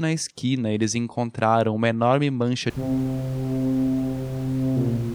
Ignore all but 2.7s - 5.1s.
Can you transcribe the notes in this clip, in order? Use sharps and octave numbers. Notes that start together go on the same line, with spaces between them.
C3
A#2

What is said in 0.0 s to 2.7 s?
na esquina eles encontraram uma enorme mancha